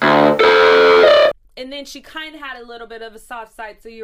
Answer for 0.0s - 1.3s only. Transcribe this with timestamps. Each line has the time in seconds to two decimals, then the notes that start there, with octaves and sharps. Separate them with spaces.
0.03 D2
0.40 A4 C5
1.03 D5 D#5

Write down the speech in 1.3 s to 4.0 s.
And then she kind of had a little bit of a soft side so you